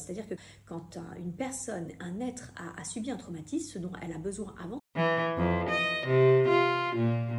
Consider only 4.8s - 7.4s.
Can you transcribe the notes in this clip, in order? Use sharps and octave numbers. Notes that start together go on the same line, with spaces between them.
E3
F2
D#5
C3
F4
A#2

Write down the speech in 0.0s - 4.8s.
C'est-à-dire que quand une personne, un être a, subi un traumatisme, ce dont elle a besoin avant